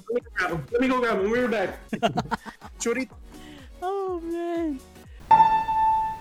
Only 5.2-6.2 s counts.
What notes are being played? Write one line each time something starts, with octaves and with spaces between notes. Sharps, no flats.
A5